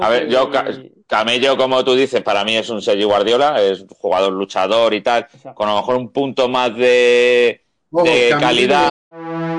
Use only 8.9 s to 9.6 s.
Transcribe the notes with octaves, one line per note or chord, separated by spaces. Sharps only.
E3